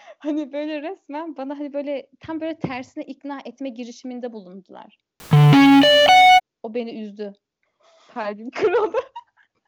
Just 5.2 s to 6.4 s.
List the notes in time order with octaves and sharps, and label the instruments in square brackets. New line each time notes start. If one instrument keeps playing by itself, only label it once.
[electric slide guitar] D3
C#4
D5
F#5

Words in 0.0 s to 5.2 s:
hani böyle resmen bana hani böyle tam böyle tersine ikna etme girişiminde bulundular.